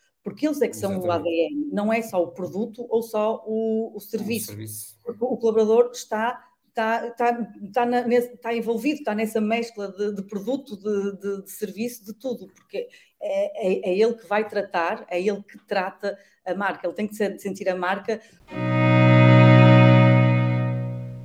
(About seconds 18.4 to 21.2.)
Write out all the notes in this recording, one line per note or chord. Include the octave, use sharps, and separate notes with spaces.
B2 F#3 D#4